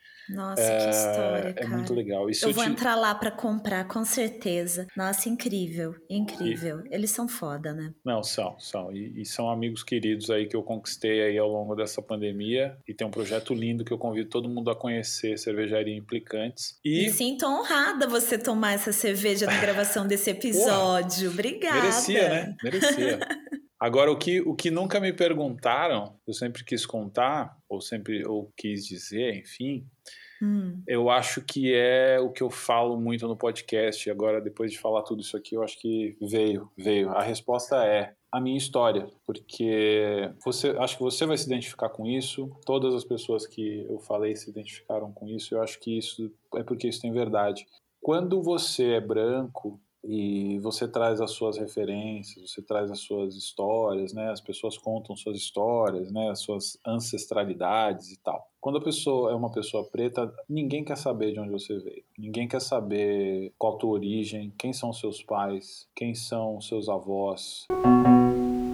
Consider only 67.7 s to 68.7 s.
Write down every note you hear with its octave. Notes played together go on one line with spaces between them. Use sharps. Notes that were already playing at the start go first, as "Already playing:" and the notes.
Already playing: F#4
B2
B2